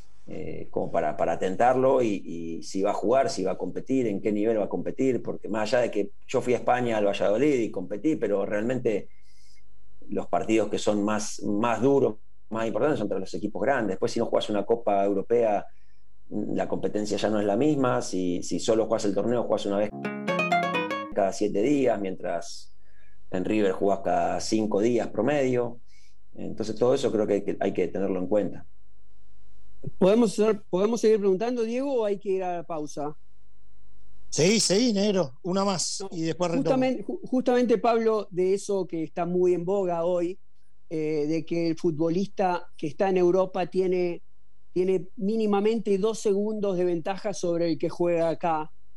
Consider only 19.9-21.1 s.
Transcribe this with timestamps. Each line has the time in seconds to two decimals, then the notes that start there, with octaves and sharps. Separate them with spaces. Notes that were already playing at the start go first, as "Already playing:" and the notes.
Already playing: C#2
20.05 G#3
20.28 F3 C#5
20.39 D#5
20.51 G#2 F5
20.63 C#5
20.74 D#4 B4
20.91 C#5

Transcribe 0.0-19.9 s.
eh, como para, para tentarlo y, si va a jugar, si va a competir, en qué nivel va a competir, porque más allá de que yo fui a España al Valladolid y competí, pero realmente los partidos que son más, más duros, más importantes son entre los equipos grandes. Después si no juegas una Copa Europea la competencia ya no es la misma, si, solo juegas el torneo, juegas una vez